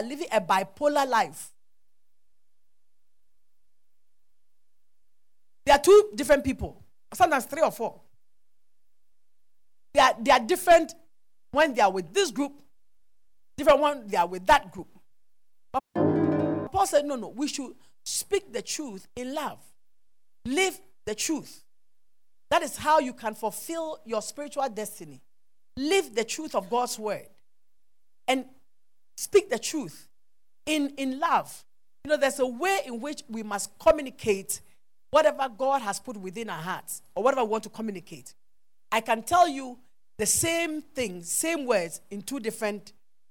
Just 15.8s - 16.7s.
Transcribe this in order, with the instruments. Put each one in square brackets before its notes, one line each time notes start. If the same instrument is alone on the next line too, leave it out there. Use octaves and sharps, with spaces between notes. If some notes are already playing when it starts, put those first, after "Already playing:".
[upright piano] G#1 G2 D#3 G#3 [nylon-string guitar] F4
[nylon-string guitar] E4
D#4
D4
D#4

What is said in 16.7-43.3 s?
Paul said, no, no, we should speak the truth in love, live the truth. That is how you can fulfill your spiritual destiny. Live the truth of God's word and speak the truth in, in love. You know, there's a way in which we must communicate whatever God has put within our hearts or whatever we want to communicate. I can tell you the same thing, same words in two different